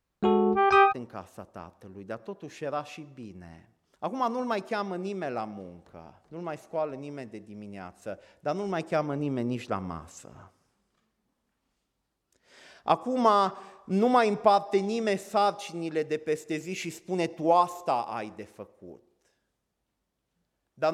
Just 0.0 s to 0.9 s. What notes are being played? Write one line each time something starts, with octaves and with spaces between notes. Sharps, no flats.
G#3 F#4 A4
G4
G4 G5 D#6